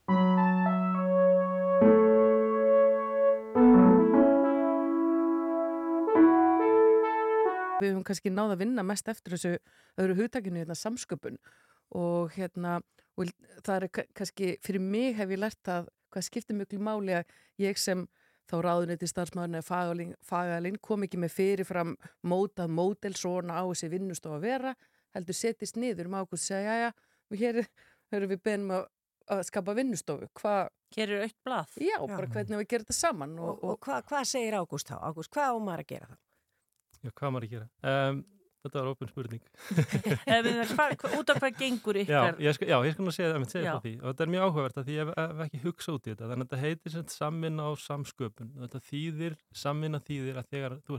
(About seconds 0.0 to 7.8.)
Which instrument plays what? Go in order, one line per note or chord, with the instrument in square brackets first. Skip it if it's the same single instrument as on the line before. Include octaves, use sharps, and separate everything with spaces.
[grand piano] F#3 [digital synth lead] B5
[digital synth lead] A5
E5
C#5
[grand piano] A3
[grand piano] B3 [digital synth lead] A4
[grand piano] F#3
A3
[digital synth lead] E4
[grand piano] C#4
[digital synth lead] E4
A4
[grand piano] E4 [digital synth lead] F#4
[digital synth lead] A4
A4
F#4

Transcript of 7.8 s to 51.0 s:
við höfum kannski náða að vinna mest eftir þessu öðru hugtakinu, hérna, samsköpun. Og hérna, og það er ka- kannski, fyrir mig hef ég lært að hvað skiptir mjög máli að ég sem þá ráðuniti starfsmaðurinn eða fagalinn kom ekki með fyrirfram mótað mótel svona á þessi vinnustof að vera heldur setist niður. Um ákvæmst segja, já, já, og hér erum við beðnum að, að skapa vinnustofu. Hva, Hér er aukt blað. Já, bara hvernig við gerum þetta saman. Og, og hvað, hvað segir Ágúst þá? Ágúst, hvað á maður að gera það? Já, hvað maður að gera? Um, þetta var opin spurning. Hva- hva- út af hvað gengur Já, ykkar ég skal, já, ég skal nú segja, segja, segja Já. frá því og þetta er mjög áhugavert að því ég hef, ekki hugsa út í þetta þannig að þetta heitir sem samvinna á samsköpun og þetta þýðir, samvinna þýðir að þegar þú